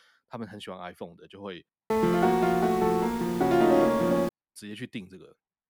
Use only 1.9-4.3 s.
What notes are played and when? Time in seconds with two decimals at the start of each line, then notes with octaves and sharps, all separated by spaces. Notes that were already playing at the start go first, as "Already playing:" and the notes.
Already playing: A3 A4
2.03 F3
2.13 F4
2.22 A#3 F#4
2.42 F3 F4
2.62 A3 F#4
2.81 F3 A4
3.02 A#3
3.21 F3
3.40 C#3 F#4
3.51 F4
3.60 A3 D#4
3.71 C#4
3.80 A#3
4.01 F3
4.10 C#4